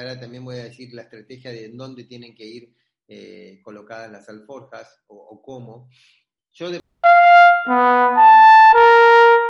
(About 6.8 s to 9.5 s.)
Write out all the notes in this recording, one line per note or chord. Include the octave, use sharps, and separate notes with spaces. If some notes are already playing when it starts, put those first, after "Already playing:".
F5
B3
A5
A#4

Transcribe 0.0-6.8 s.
ahora también voy a decir la estrategia de dónde tienen que ir eh, colocadas las alforjas o, cómo. Yo de